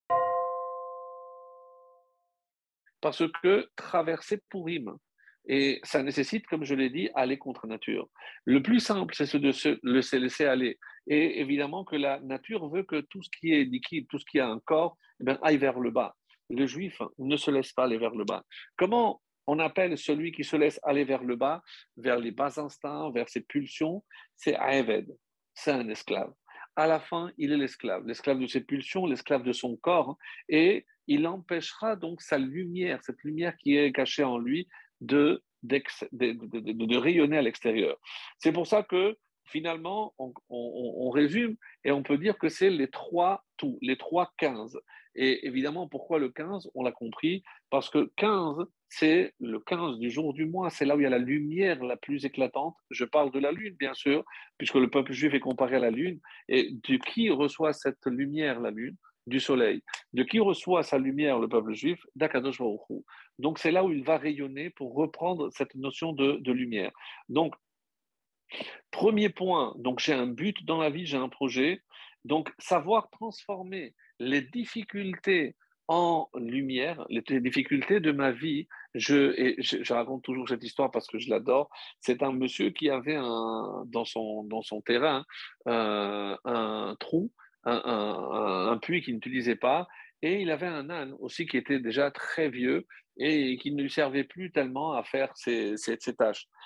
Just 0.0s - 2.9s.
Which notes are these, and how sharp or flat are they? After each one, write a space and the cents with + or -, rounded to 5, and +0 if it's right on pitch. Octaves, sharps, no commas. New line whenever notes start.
C5 -25 F5 +0 C6 +0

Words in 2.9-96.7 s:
parce que traverser Pourim, et ça nécessite, comme je l'ai dit, aller contre nature. Le plus simple, c'est de se laisser aller. Et évidemment que la nature veut que tout ce qui est liquide, tout ce qui a un corps, eh aille vers le bas. Le juif ne se laisse pas aller vers le bas. Comment on appelle celui qui se laisse aller vers le bas, vers les bas instincts, vers ses pulsions C'est Aeved c'est un esclave. À la fin, il est l'esclave, l'esclave de ses pulsions, l'esclave de son corps, et il empêchera donc sa lumière, cette lumière qui est cachée en lui, de, rayonner à l'extérieur. C'est pour ça que finalement, on, résume et on peut dire que c'est les trois tout, les trois 15. Et évidemment, pourquoi le 15 On l'a compris, parce que 15, c'est le 15 du jour du mois, c'est là où il y a la lumière la plus éclatante. Je parle de la lune, bien sûr, puisque le peuple juif est comparé à la lune. Et de qui reçoit cette lumière, la lune? Du soleil. De qui reçoit sa lumière le peuple juif? D'Akadosh Donc c'est là où il va rayonner pour reprendre cette notion de, de lumière. Donc, premier point, donc j'ai un but dans la vie, j'ai un projet. Donc savoir transformer les difficultés en lumière les difficultés de ma vie. Je, raconte toujours cette histoire parce que je l'adore. C'est un monsieur qui avait un, dans, son, dans son terrain euh, un trou, un, puits qu'il n'utilisait pas, et il avait un âne aussi qui était déjà très vieux et qui ne lui servait plus tellement à faire ses, ses, ses tâches.